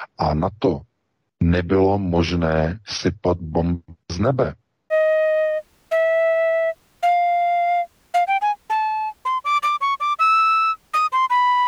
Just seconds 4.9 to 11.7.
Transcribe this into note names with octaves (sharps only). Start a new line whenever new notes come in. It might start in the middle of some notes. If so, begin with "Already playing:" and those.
Already playing: D#5
E5
F5
F5
G5
G#5
A5
C6
D6
D6
C#6
D6
E6
D#6
C6
B5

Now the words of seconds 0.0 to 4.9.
a na to nebylo možné sypat bomb z nebe.